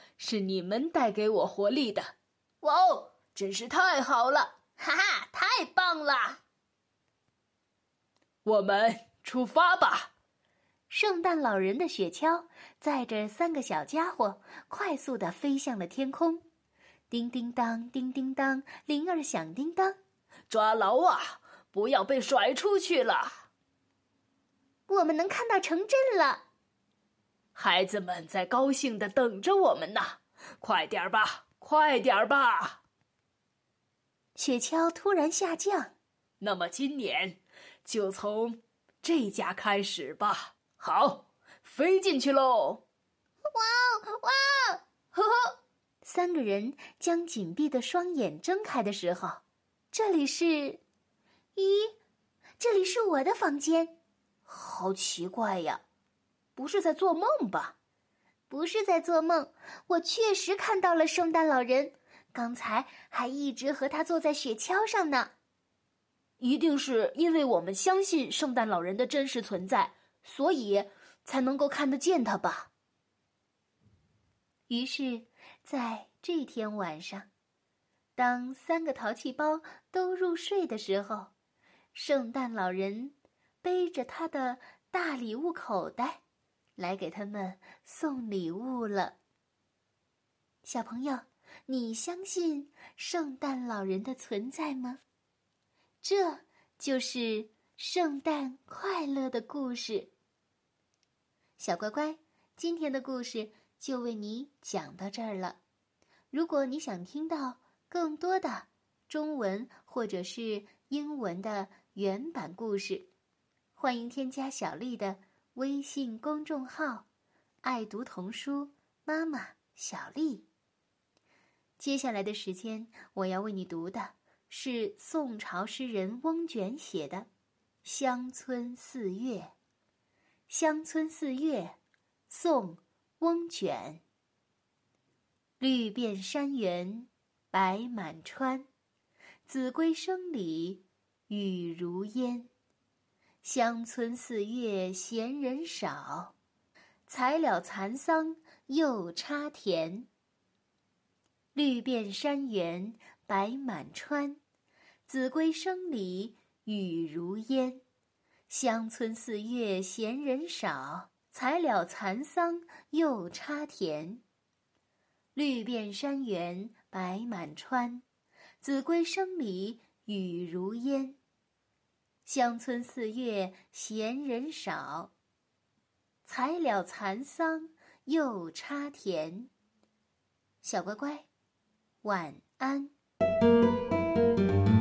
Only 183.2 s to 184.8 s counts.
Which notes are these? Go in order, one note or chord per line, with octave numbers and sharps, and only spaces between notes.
E5
A#3
B4
E4
A#3
G3
G2
A2